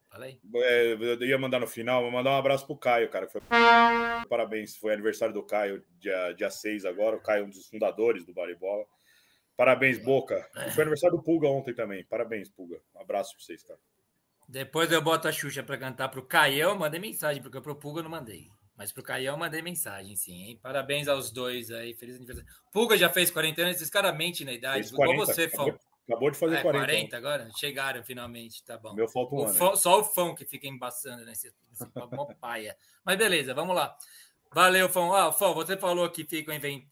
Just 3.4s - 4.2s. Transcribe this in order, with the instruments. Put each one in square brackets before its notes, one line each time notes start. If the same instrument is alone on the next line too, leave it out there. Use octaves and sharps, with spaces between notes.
[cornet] A#3